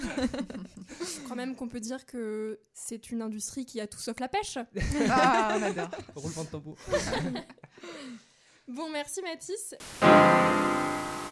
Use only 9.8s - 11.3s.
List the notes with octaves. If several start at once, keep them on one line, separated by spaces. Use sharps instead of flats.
G2 D3 F3 G#3 C4